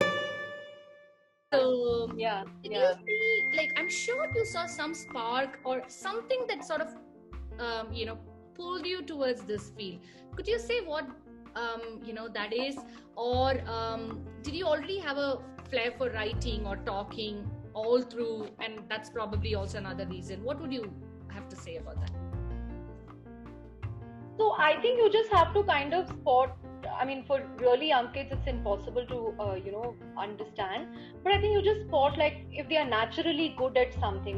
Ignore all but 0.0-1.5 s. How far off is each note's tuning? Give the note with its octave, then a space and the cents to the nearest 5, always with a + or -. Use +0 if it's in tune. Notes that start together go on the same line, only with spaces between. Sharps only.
D5 -10